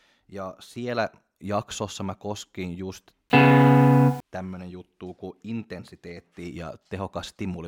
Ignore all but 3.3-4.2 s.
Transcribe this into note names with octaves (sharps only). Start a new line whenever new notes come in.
C#3 B3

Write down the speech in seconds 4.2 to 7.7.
tämmönen juttu kuin intensiteetti ja tehokas stimuli.